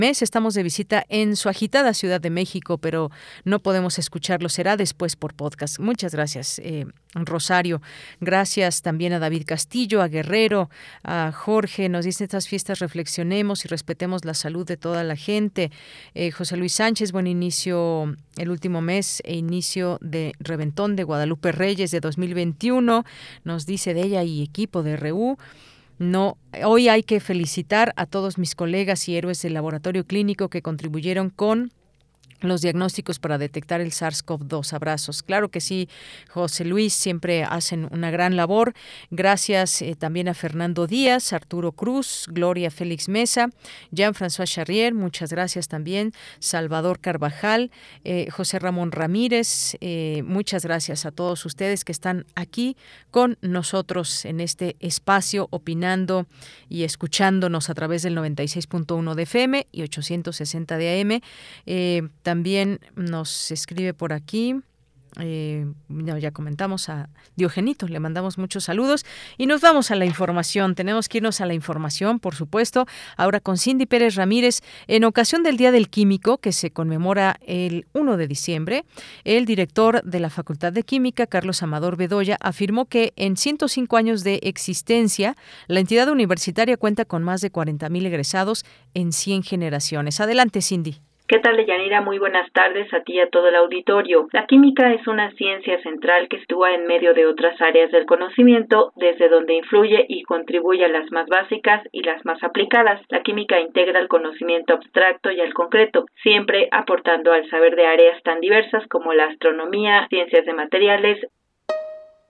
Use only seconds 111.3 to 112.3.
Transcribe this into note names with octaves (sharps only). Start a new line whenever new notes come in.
D#5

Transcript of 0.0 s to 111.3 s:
mes. Estamos de visita en su agitada Ciudad de México, pero no podemos escucharlo. Será después por podcast. Muchas gracias. Eh, Rosario. Gracias también a David Castillo, a Guerrero, a Jorge. Nos dice estas fiestas y respetemos la salud de toda la gente. Eh, José Luis Sánchez, buen inicio el último mes e inicio de Reventón de Guadalupe Reyes de 2021. Nos dice de ella y equipo de RU. No, hoy hay que felicitar a todos mis colegas y héroes del laboratorio clínico que contribuyeron con los diagnósticos para detectar el SARS-CoV-2. Abrazos. Claro que sí, José Luis, siempre hacen una gran labor. Gracias eh, también a Fernando Díaz, Arturo Cruz, Gloria Félix Mesa, Jean-François Charrier, muchas gracias también, Salvador Carvajal, eh, José Ramón Ramírez, eh, muchas gracias a todos ustedes que están aquí con nosotros en este espacio, opinando y escuchándonos a través del 96.1 de FM y 860 de AM. También nos escribe por aquí. Eh, ya comentamos a Diogenito, le mandamos muchos saludos y nos vamos a la información. Tenemos que irnos a la información, por supuesto. Ahora con Cindy Pérez Ramírez, en ocasión del Día del Químico, que se conmemora el 1 de diciembre, el director de la Facultad de Química, Carlos Amador Bedoya, afirmó que en 105 años de existencia, la entidad universitaria cuenta con más de 40.000 egresados en 100 generaciones. Adelante, Cindy. ¿Qué tal, Deyanira? Muy buenas tardes a ti y a todo el auditorio. La química es una ciencia central que actúa en medio de otras áreas del conocimiento, desde donde influye y contribuye a las más básicas y las más aplicadas. La química integra el conocimiento abstracto y al concreto, siempre aportando al saber de áreas tan diversas como la astronomía, ciencias de materiales,